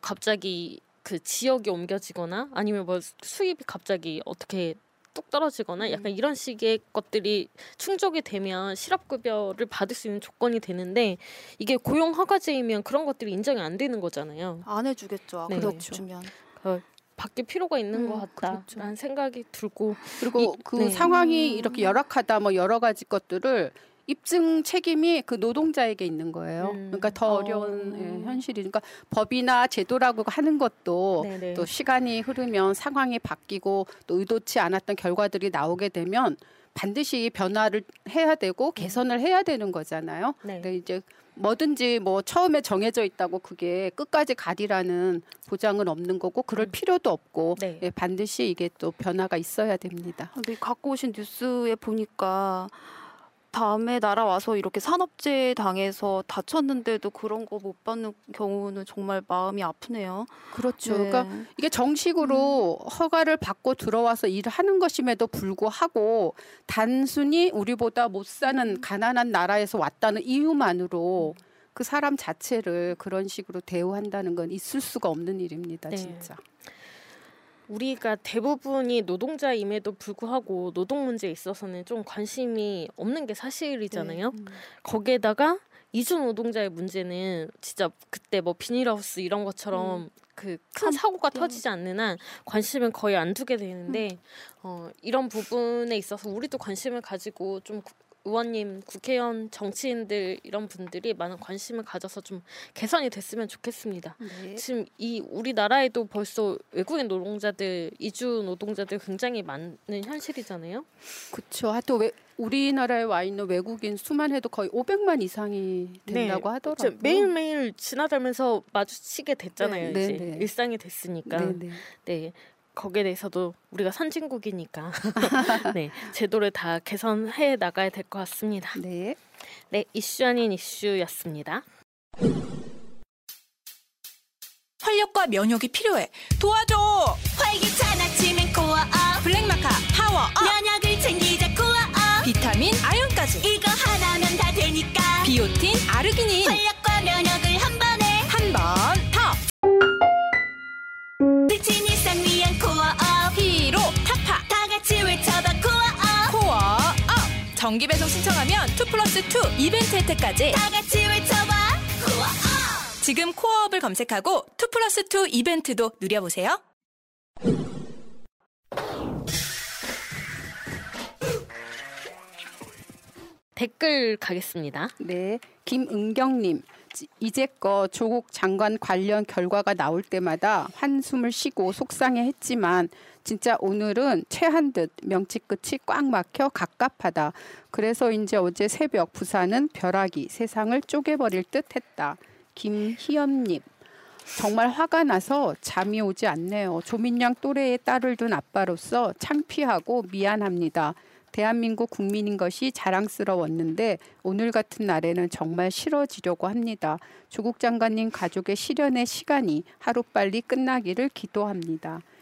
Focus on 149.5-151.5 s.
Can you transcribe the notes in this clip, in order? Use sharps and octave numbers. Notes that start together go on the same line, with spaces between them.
G4
F6
F5
B6
C#4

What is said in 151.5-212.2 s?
정기 배송 신청하면 2 플러스 2 이벤트 혜택까지 다 같이 외쳐봐 코어업 지금 코어업을 검색하고 2 플러스 2 이벤트도 누려보세요 댓글 가겠습니다. 네. 김은경님. 이제껏 조국 장관 관련 결과가 나올 때마다 한숨을 쉬고 속상해 했지만 진짜 오늘은 체한 듯 명치 끝이 꽉 막혀 갑갑하다. 그래서 이제 어제 새벽 부산은 벼락이 세상을 쪼개버릴 듯 했다. 김희연님. 정말 화가 나서 잠이 오지 않네요. 조민양 또래의 딸을 둔 아빠로서 창피하고 미안합니다. 대한민국 국민인 것이 자랑스러웠는데 오늘 같은 날에는 정말 싫어지려고 합니다. 조국 장관님 가족의 실현의 시간이 하루빨리 끝나기를 기도합니다.